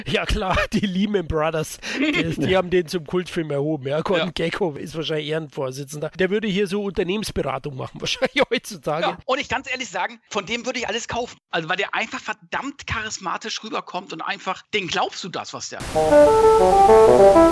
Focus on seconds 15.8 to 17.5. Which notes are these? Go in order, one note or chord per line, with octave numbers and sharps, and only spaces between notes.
D#3
D4
A4
A4
F#3
G4
A3
B2
G3
E4